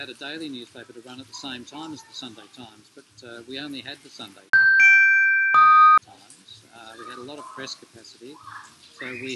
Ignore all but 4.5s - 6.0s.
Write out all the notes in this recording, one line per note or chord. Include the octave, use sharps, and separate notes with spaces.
G6
D7
D#6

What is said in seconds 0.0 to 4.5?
had a daily newspaper to run at the same time as the Sunday Times, but uh, we only had the Sunday